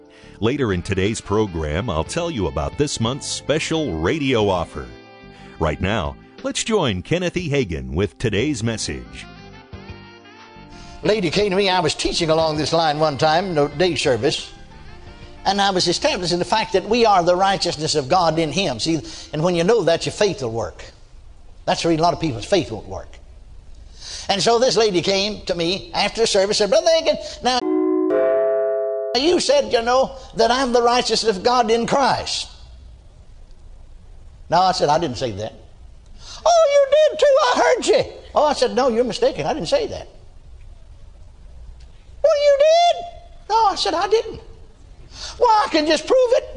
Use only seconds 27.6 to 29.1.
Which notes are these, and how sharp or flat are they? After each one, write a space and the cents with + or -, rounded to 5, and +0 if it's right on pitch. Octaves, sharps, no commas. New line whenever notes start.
D#4 +0 F#4 +0
G#4 +0 C5 +0 E5 +0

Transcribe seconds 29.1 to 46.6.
you said, you know, that I'm the righteousness of God in Christ. No, I said, I didn't say that. Oh, you did too. I heard you. Oh, I said, no, you're mistaken. I didn't say that. Well, you did. No, I said, I didn't. Well, I can just prove it.